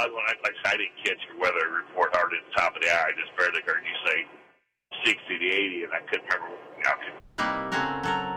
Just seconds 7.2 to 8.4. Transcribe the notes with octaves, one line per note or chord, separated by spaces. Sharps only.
C3 G3 A#3 D#4 E4 B4
C#3 A3 C4 C#4 F#4 A#4
F#3 A4 A#4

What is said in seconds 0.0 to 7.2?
I want. Like I said, I didn't catch your weather report hardly at the top of the hour. I just barely heard you say 60 to 80, and I couldn't remember. You know, I